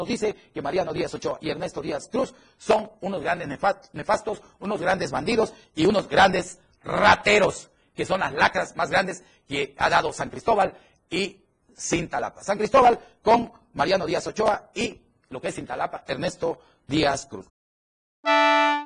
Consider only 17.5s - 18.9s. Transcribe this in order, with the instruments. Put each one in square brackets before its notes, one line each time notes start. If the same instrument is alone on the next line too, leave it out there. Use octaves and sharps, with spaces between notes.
[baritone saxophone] D4 [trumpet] E5